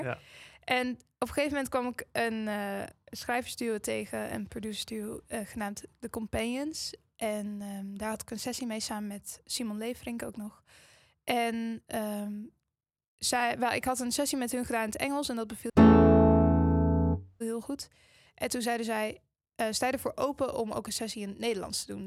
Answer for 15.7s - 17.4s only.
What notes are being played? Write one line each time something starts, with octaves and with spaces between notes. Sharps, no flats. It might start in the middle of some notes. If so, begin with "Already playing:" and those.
E2 A3 C#4 E4 A4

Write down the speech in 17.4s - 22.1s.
heel goed. En toen zeiden zij, eh sta je ervoor open om ook een sessie in het Nederlands te doen?